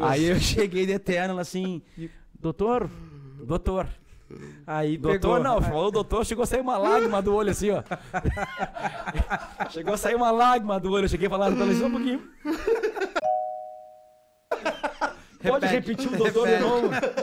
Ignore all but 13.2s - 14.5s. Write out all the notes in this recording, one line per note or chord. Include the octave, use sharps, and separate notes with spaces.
D#5 F#5